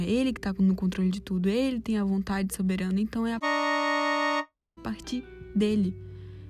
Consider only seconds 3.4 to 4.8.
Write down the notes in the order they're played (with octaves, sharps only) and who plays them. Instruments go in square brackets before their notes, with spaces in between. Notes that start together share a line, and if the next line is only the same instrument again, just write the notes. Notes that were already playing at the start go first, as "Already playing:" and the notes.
[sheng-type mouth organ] D4 D#5 A#5 C#6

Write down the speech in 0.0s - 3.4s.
Ele que tá no controle de tudo, ele tem a vontade soberana, então é a